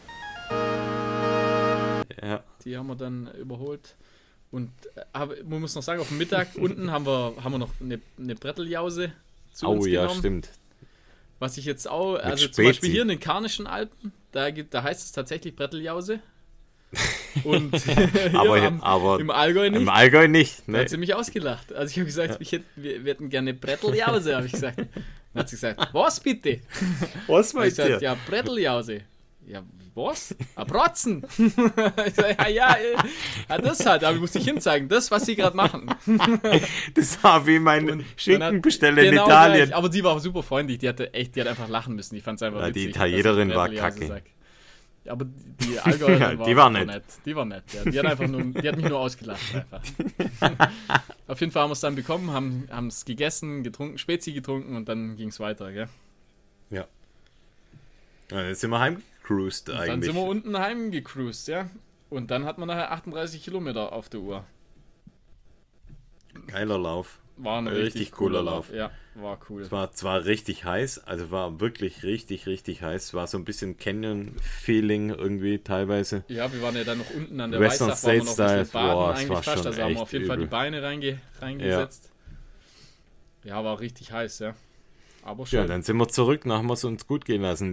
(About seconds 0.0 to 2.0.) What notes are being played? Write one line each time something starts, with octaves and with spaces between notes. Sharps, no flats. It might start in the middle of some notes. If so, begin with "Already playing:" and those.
A#5
G#5
F5
A#2 G#3 D#4 A#4 D#5
A#4 D#5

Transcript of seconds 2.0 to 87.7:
Ja. Die haben wir dann überholt. Und äh, man muss noch sagen, auf dem Mittag unten haben wir, haben wir noch eine, eine Bretteljause zu oh, uns genommen. Oh ja, stimmt. Was ich jetzt auch, also Mit zum Spezi. Beispiel hier in den Karnischen Alpen, da, gibt, da heißt es tatsächlich Bretteljause. Und aber, am, aber, im Allgäu nicht. Im Allgäu nicht. Ne? Da hat sie mich ausgelacht. Also ich habe gesagt, ja. ich hätte, wir, wir, hätten gerne Bretteljause, habe ich gesagt. Dann hat sie gesagt, was bitte? Was meinst du? Ja, Bretteljause. Ja, was? A Brotzen. ich sag, ja, ja, ja, das halt, aber ich muss dich hinzeigen, das, was sie gerade machen. das war wie mein Schinkenbesteller genau in Italien. Gleich, aber sie war super freundlich, die hatte echt, die hat einfach lachen müssen. Ich fand es einfach ja, witzig. Die Italienerin war kacke. Sagt aber die Allgäuerin ja, war, war nett. nett. Die war nett. Ja. Die hat einfach nur, die hat mich nur ausgelacht einfach. Auf jeden Fall haben wir es dann bekommen, haben es gegessen, getrunken, Spezi getrunken und dann ging es weiter, gell? Ja. ja. Jetzt sind wir heimgecruised eigentlich. Dann sind wir unten heimgecruised, ja. Und dann hat man nachher 38 Kilometer auf der Uhr. Geiler Lauf. War ein richtig, richtig cooler Lauf. Lauf. Ja, war cool. Es war zwar richtig heiß, also war wirklich richtig, richtig heiß. Es war so ein bisschen Canyon-Feeling irgendwie teilweise. Ja, wir waren ja dann noch unten an der Western Weißach, State waren wir noch Style, boah, eigentlich fast. Also haben wir auf jeden übel. Fall die Beine reinge reingesetzt. Ja. ja, war richtig heiß, ja. Aber schön. Ja, dann sind wir zurück, dann haben wir es uns gut gehen lassen.